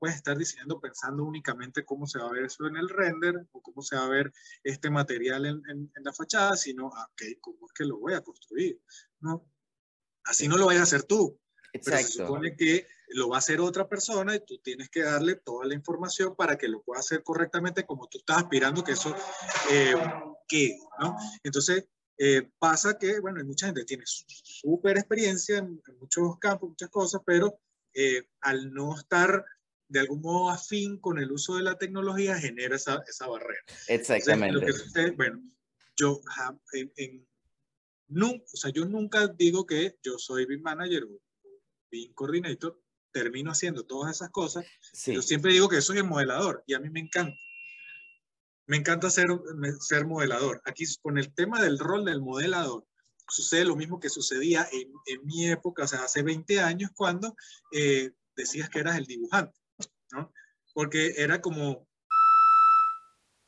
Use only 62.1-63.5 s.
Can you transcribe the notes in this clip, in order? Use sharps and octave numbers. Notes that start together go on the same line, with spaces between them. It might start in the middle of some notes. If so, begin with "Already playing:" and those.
E6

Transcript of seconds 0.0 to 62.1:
puedes estar diseñando pensando únicamente cómo se va a ver eso en el render o cómo se va a ver este material en, en, la fachada, sino, ah, ok, ¿cómo es que lo voy a construir? ¿No? Así no lo vayas a hacer tú. Exacto. Pero se supone que lo va a hacer otra persona y tú tienes que darle toda la información para que lo pueda hacer correctamente como tú estás aspirando que eso eh, quede, ¿no? Entonces, eh, pasa que, bueno, hay mucha gente que tiene súper experiencia en, muchos campos, muchas cosas, pero eh, al no estar de algún modo afín con el uso de la tecnología, genera esa, esa barrera. Exactamente. bueno, yo, en, o sea, yo nunca digo que yo soy BIM manager o BIM coordinator, termino haciendo todas esas cosas. Yo siempre digo que soy el modelador y a mí me encanta me encanta ser, ser modelador. Aquí con el tema del rol del modelador, sucede lo mismo que sucedía en, en mi época, o sea, hace 20 años, cuando eh, decías que eras el dibujante, ¿no? Porque era como